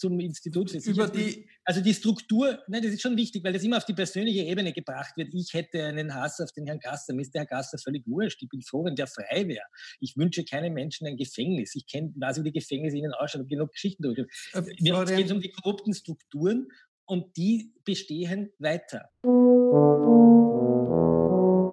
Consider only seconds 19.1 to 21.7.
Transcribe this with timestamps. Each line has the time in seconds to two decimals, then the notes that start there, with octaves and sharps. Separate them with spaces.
19.25 B3
19.72 D3
20.05 A#3
20.52 B2
20.87 E2
21.29 F#3